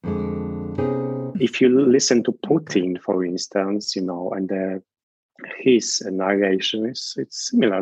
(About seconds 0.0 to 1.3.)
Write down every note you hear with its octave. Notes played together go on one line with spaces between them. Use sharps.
F2 D3 G#3
C3 B3 C#4 D#4 G4 G#4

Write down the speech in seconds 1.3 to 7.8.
If you listen to Putin, for instance, you know, and the his narration is it's similar.